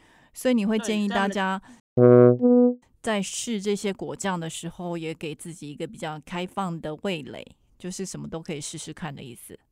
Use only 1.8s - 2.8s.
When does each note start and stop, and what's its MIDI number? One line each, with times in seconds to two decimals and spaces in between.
1.98 2.29 47
2.41 2.67 59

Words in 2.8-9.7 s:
在试这些果酱的时候，也给自己一个比较开放的味蕾，就是什么都可以试试看的意思。